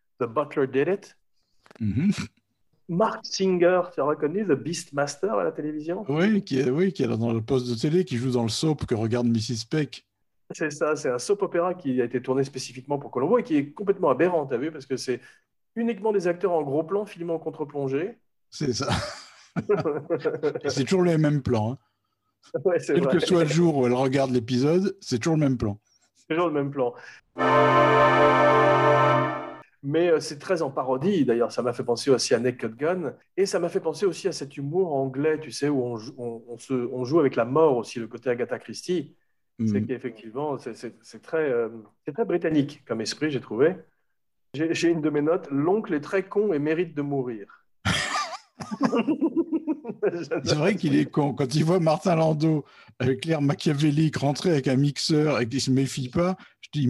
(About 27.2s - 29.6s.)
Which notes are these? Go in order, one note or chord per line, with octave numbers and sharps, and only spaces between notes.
C3 C4 D#4 F4 A4 D5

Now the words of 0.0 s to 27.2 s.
The Butler Did It. Mhm. Mark Singer, tu as reconnu The Beastmaster à la télévision Oui, qui est, oui, qui est dans le poste de télé, qui joue dans le soap que regarde Mrs. Peck. C'est ça, c'est un soap opéra qui a été tourné spécifiquement pour Colombo et qui est complètement aberrant, t'as vu, parce que c'est uniquement des acteurs en gros plan filmés en contre-plongée. C'est ça. C'est toujours les mêmes plans. hein. Ouais, Quel vrai. que soit le jour où elle regarde l'épisode, c'est toujours le même plan. C'est toujours le même plan.